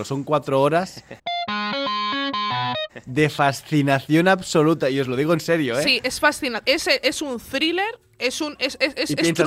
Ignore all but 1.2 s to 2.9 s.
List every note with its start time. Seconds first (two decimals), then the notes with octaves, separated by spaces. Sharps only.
1.27 F5
1.48 G#3
1.73 C#4
1.86 G#3
2.12 C#4
2.34 G#3
2.50 B2
2.75 D#5